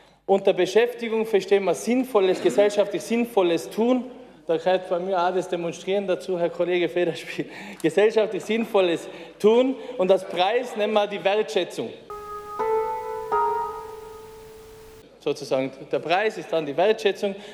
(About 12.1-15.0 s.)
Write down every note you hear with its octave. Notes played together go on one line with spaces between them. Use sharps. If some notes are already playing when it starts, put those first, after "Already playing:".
Already playing: G#4
A4 B4
G#4 A#4